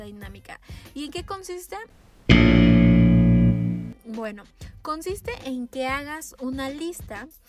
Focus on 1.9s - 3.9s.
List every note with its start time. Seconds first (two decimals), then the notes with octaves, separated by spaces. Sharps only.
2.29 A#1 A2